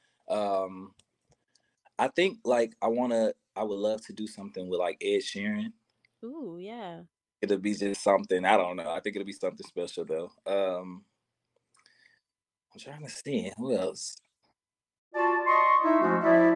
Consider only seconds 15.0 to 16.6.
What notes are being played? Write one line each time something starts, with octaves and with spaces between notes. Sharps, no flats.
F4 F#4 D5 A5
D#5 C6 C#6
D#4 E4 E5
F3 G#3 A3 C#4 F#4
F3 E4 D5 E5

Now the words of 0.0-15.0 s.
Um, I think like I wanna. I would love to do something with like Ed Sheeran. Ooh, yeah. It'll be just something. I don't know. I think it'll be something special though. Um, I'm trying to see who else.